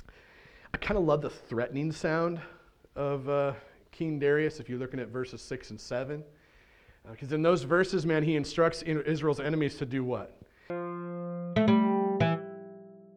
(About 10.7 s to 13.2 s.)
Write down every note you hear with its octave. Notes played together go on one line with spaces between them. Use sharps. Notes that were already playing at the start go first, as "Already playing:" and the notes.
Already playing: F3
A3
G3
E3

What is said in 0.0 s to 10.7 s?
I kind of love the threatening sound of uh, King Darius, if you're looking at verses 6 and 7. Because uh, in those verses, man, he instructs Israel's enemies to do what?